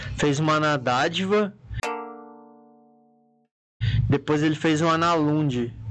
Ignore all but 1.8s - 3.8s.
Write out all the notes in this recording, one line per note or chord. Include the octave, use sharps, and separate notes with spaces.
D3 A#3